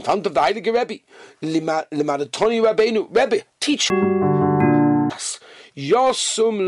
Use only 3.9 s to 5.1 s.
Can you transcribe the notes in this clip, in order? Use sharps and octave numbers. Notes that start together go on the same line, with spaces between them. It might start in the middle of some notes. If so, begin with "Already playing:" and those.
Already playing: G3 F#4
G3
D3
D3
A#2 D4